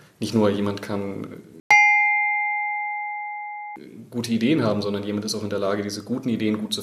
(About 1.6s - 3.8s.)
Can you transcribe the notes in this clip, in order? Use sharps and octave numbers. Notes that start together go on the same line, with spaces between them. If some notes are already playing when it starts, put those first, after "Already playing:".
G#5 C7